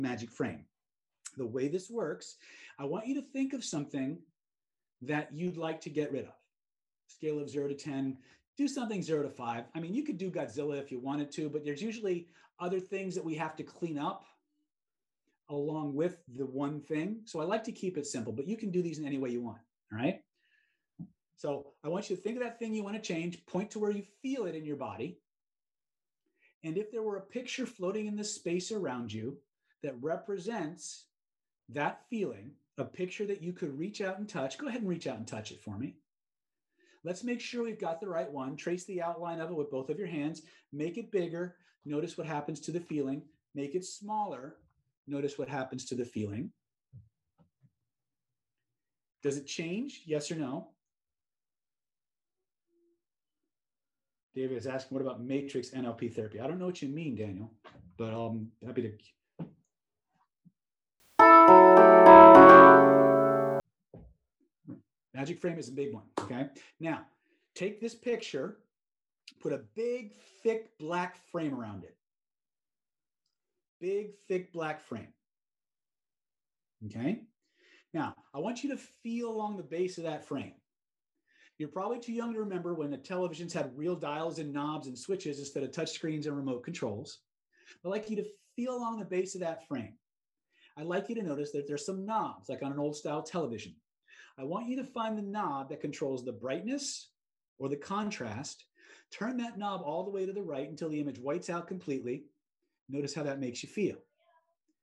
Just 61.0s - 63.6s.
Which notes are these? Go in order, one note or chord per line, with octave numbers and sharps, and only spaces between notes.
E4 A4
F#3
A3 G4
F#3 E4
C#3 F#4
G4